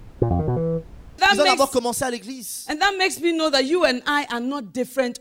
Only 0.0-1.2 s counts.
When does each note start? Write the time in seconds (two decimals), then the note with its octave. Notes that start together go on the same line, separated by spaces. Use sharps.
0.22 A#2
0.30 F2
0.39 D#3
0.48 B2
0.56 E3